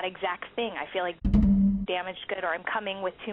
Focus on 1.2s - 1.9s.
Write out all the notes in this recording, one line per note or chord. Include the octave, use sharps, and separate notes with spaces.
F#3
A3
G3